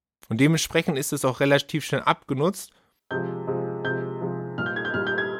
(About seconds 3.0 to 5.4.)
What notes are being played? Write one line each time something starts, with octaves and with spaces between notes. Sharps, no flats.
C3 F3 G#3 G6
C3 F3 G#3
C3 F3 G#3 G6
C3 F3 G#3
A#2 G3 F6
G6
G#6
G6
A#2 G3 F6
G6
G#6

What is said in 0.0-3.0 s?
Und dementsprechend ist es auch relativ schnell abgenutzt